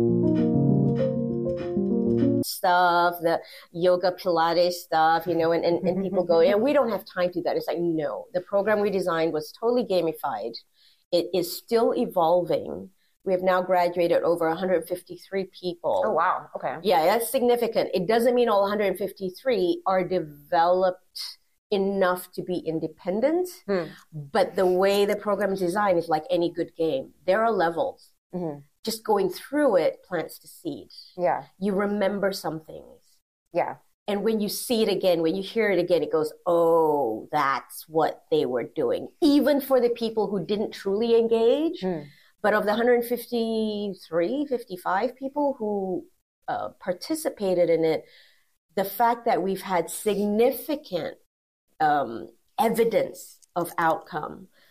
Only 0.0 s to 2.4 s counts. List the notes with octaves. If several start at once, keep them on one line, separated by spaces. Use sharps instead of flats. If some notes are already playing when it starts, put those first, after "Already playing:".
Already playing: A#2
F3
D#4
A#3
C#3
G3
A#3
C5
A#3
F4
C5
F4
G3
A#3
A#2
C#4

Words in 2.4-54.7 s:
stuff, the yoga Pilates stuff, you know, and, and, and people go, yeah, we don't have time to do that. It's like, no, the program we designed was totally gamified. It is still evolving. We have now graduated over 153 people. Oh wow. Okay. Yeah, that's significant. It doesn't mean all 153 are developed enough to be independent, hmm. but the way the program is designed is like any good game. There are levels. Mm-hmm. Just going through it plants the seed. Yeah. You remember some things. Yeah. And when you see it again, when you hear it again, it goes, oh, that's what they were doing. Even for the people who didn't truly engage. Hmm. But of the 153, 55 people who uh, participated in it, the fact that we've had significant um, evidence of outcome.